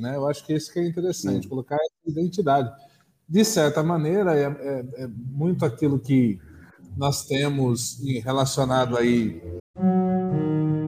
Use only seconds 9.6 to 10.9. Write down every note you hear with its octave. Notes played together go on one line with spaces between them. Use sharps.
F#3
D#3